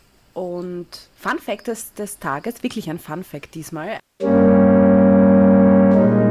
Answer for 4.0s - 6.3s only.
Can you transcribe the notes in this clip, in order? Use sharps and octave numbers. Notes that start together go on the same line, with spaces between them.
G2 G3 A#3 C#4
A#2 G#3 D#4